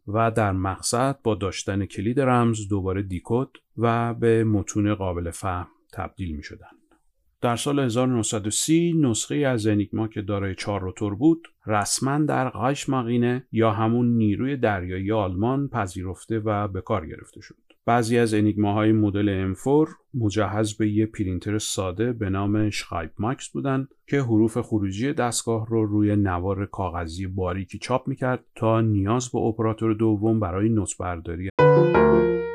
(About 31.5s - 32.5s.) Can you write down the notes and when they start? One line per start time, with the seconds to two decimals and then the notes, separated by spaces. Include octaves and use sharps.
31.59 D3 B4
31.76 F3
31.94 D2 A#4
32.12 F3